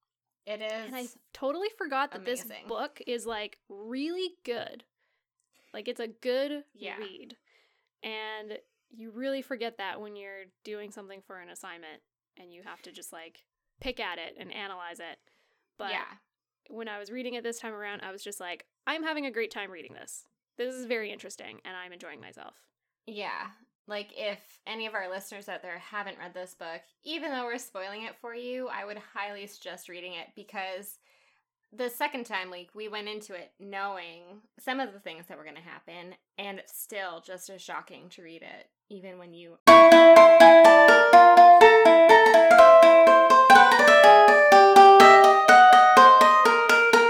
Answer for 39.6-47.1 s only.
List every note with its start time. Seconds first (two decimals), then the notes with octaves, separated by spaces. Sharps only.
39.67 E4 C#6
39.92 E4
40.16 E4 C6
40.40 E4 G#5
40.64 D5 A5
40.88 A#4
41.13 F4
41.37 F4
41.61 A4 A#5
41.85 E4
42.09 A4 A#5
42.26 A#5
42.34 E4
42.51 F5
42.58 C5 E5
42.82 E4
43.07 C5
43.30 C5
43.50 G5
43.55 B4 F#5
43.71 A#5
43.79 D5
43.88 E5
44.04 G#4
44.28 D5
44.52 G4
44.76 G4
45.00 D#5 E5
45.24 D#5
45.48 D#5 F#5
45.73 D#5
45.97 C5
46.21 D#5
46.45 A#4
46.69 A#4
46.93 A#4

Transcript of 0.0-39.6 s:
It is And I totally forgot that amazing. this book is like really good. Like it's a good Yeah. read. And you really forget that when you're doing something for an assignment and you have to just like pick at it and analyze it. But yeah when I was reading it this time around, I was just like, I'm having a great time reading this. This is very interesting and I'm enjoying myself. Yeah. Like, if any of our listeners out there haven't read this book, even though we're spoiling it for you, I would highly suggest reading it because the second time, like, we went into it knowing some of the things that were going to happen, and it's still just as shocking to read it, even when you